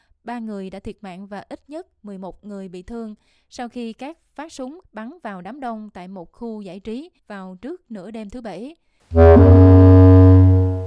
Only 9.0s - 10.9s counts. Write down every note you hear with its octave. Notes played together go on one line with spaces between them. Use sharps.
E2
F#2